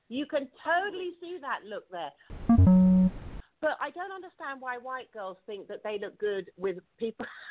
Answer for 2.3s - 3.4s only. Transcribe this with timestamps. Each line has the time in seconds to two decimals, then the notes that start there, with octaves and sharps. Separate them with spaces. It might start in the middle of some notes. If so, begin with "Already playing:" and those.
2.49 A#3
2.58 F#2
2.67 F#3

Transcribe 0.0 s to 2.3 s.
you can totally see that look there.